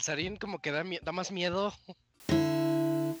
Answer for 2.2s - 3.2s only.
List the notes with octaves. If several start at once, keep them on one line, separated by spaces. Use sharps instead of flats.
D3 E4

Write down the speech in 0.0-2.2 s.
sarín como que da, da más miedo.